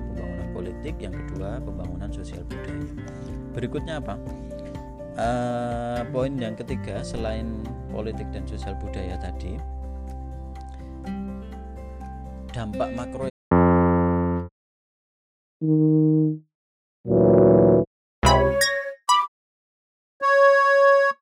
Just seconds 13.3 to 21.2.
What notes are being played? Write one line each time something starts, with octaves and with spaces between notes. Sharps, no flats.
F2
D#3
D2 A#2 E3 F#3
C#2 C3 C#5 B5
G#6 A#6
B5 D6
C#5